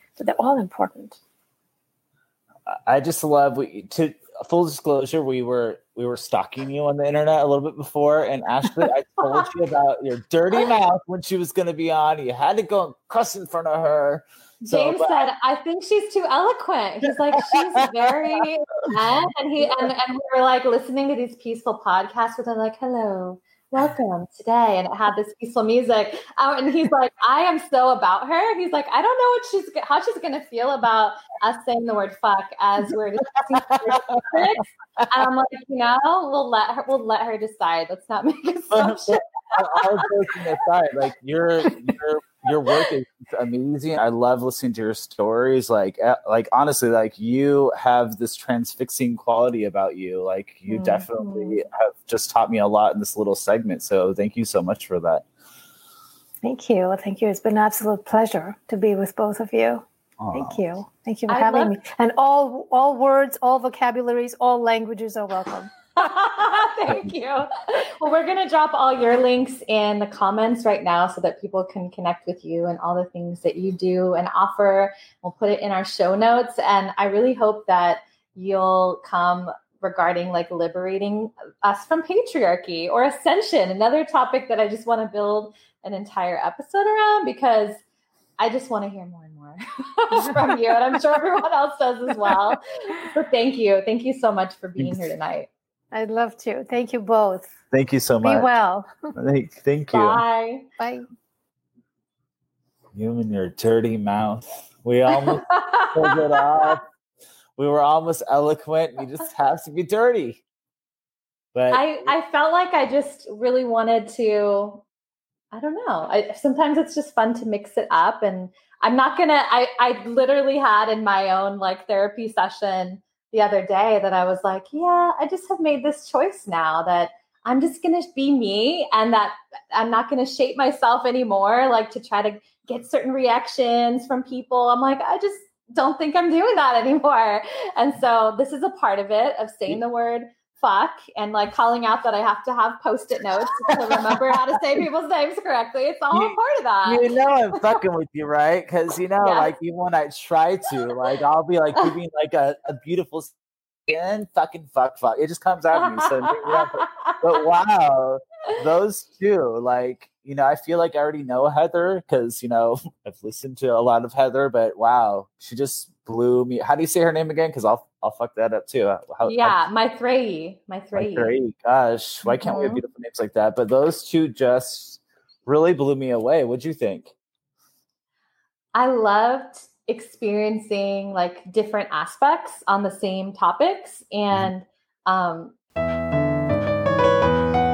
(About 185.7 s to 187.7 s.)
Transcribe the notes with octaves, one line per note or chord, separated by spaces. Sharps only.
E2 E5
D3 E5
G#2 D5
D5
E3 C#5
B4
C#5
E2 B4
F#5